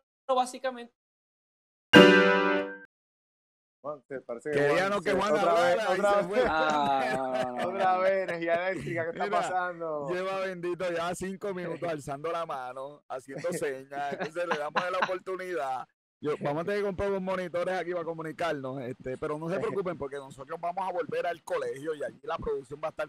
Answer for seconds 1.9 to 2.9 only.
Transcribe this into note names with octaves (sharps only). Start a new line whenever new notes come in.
F#3 G3 D4 B4 G6 F7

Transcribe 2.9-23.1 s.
Juan, te parece que Juan otra vez, otra se vez, fue. Ah, no, no, no, otra no. vez, energía eléctrica, ¿qué está Mira, pasando? Lleva bendito ya cinco minutos alzando la mano, haciendo señas. Entonces le damos la oportunidad. Yo, vamos a tener que comprar unos monitores aquí para comunicarnos, este, pero no se preocupen porque nosotros vamos a volver al colegio y allí la producción va a estar